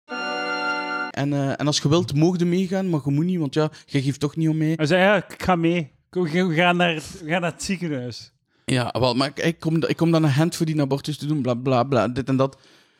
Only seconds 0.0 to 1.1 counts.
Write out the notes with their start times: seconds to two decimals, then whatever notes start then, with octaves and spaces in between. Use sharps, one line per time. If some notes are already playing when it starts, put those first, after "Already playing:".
0.11 F#3 B3 D4 F6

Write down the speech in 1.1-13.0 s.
En, eh, en als je wilt, mogen je meegaan, maar je moet niet, want ja, je geeft toch niet om mij. Hij zei, ja, ik ga mee. Kom, We gaan naar het, we gaan naar het ziekenhuis. Ja, wel, maar ik, ik, kom, ik kom dan een hand voor die abortus te doen, bla bla bla, dit en dat.